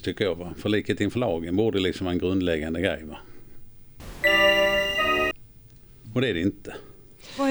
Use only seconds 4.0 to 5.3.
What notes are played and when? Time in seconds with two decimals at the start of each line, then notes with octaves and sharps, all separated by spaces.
4.24 G3 E4 D5 B6 F7
4.98 D2 D#5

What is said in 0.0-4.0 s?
tycker jag. Va? För likhet inför lagen borde liksom vara en grundläggande grej. Va?